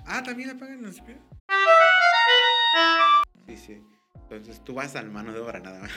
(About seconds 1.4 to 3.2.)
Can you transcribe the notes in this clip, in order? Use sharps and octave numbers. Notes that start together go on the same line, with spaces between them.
G4
E5
F#5
F5
A#5
B4
A#5
E4
D6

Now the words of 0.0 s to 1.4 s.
Ah, también la pagan el municipio.